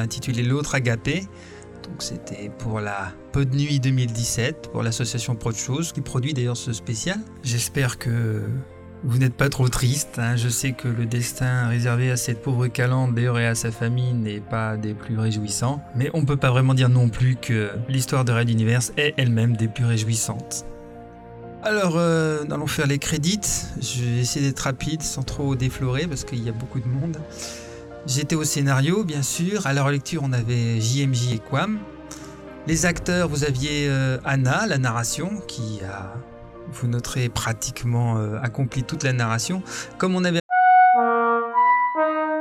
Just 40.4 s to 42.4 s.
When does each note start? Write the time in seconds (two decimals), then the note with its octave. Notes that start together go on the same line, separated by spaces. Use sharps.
40.51 F#5
40.96 A#3
41.55 B5
41.96 D#4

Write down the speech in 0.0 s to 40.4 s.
intitulé L'autre agapé. Donc c'était pour la Pod Nuit 2017, pour l'association Pro de Choses, qui produit d'ailleurs ce spécial. J'espère que vous n'êtes pas trop triste. hein. Je sais que le destin réservé à cette pauvre Calande d'ailleurs et à sa famille n'est pas des plus réjouissants. Mais on peut pas vraiment dire non plus que l'histoire de Red Universe est elle-même des plus réjouissantes. Alors, euh, allons faire les crédits. Je vais essayer d'être rapide sans trop déflorer parce qu'il y a beaucoup de monde. J'étais au scénario, bien sûr. À la relecture, on avait JMJ et Quam. Les acteurs, vous aviez euh, Anna, la narration, qui a, vous noterez, pratiquement euh, accompli toute la narration. Comme on avait